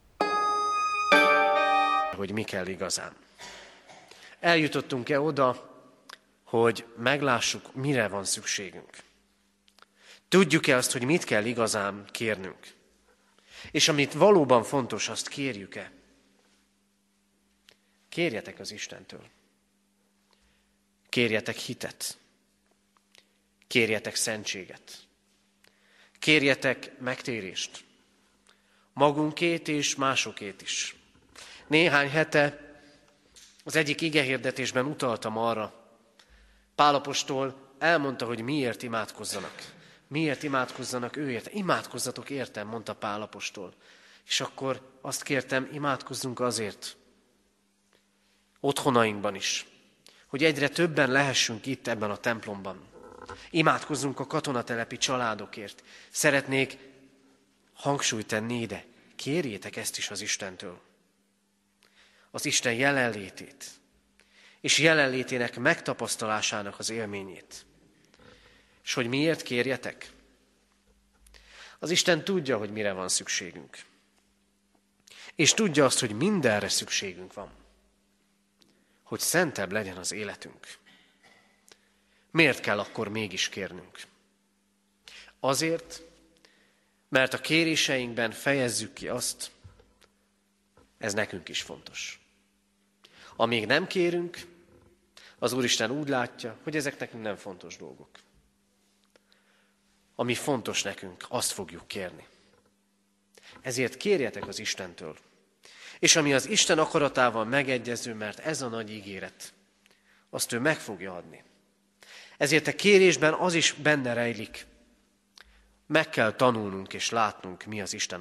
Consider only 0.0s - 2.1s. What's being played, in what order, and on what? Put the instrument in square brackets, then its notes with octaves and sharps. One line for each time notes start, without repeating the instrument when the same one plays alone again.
[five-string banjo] G#4 [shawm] D#6
[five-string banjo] D4 G4 A4 [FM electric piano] G5 D6
[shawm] D#5